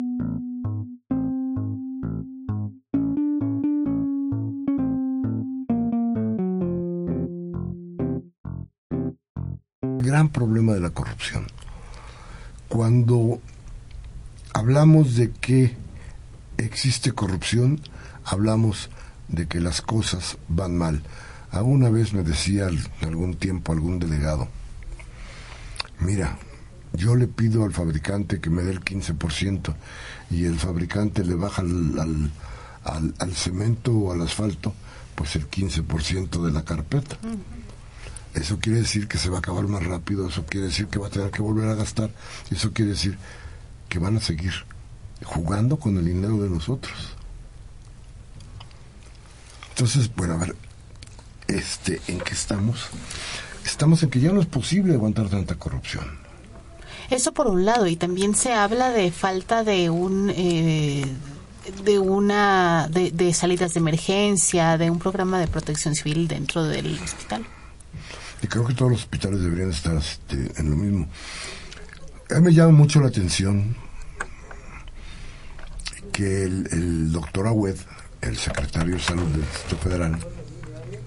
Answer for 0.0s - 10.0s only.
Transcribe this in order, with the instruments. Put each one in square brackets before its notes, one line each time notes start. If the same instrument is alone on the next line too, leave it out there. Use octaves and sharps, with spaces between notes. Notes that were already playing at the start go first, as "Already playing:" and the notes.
Already playing: [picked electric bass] B3
A1
G#2
A1 C4
G#2
A1
G#2
A1 C#4
D4
A2 C#4
D4
A1 C#4
A2
C#4
A1 C4
A2
A1 A#3
A#3
A2 A3
F#3
F1 F3
E2 C3
F1
E2 C3
F1
E2 C3
F1
C3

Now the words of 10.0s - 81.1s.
gran problema de la corrupción. Cuando hablamos de que existe corrupción, hablamos de que las cosas van mal. Alguna vez me decía al- algún tiempo algún delegado, mira, yo le pido al fabricante que me dé el 15% y el fabricante le baja al, al, al- al cemento o al asfalto, pues el 15% de la carpeta. Eso quiere decir que se va a acabar más rápido, eso quiere decir que va a tener que volver a gastar, eso quiere decir que van a seguir jugando con el dinero de nosotros. Entonces, bueno, a ver, este, ¿en qué estamos? Estamos en que ya no es posible aguantar tanta corrupción. Eso por un lado, y también se habla de falta de un eh, de una de, salidas de emergencia, de un programa de protección civil dentro del hospital. Y creo que todos los hospitales deberían estar este, en lo mismo. A me llama mucho la atención que el, el doctor Agüed, el secretario de Salud del Distrito Federal,